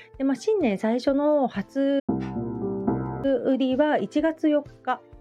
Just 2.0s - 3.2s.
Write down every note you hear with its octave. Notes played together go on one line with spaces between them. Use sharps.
C2
A#2
G3
C2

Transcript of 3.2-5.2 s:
売りは1月4日